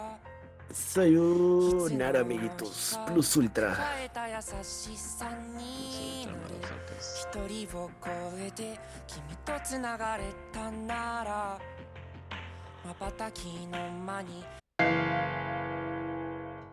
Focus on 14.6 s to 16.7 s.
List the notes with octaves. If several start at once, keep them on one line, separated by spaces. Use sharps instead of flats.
F#1 E3 F5 C7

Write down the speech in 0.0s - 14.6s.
Sayonara, amiguitos. Plus Ultra. またきの間に